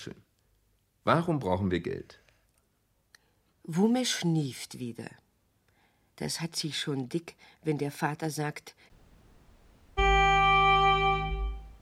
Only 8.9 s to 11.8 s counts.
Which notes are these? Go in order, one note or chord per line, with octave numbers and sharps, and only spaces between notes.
G#1 G4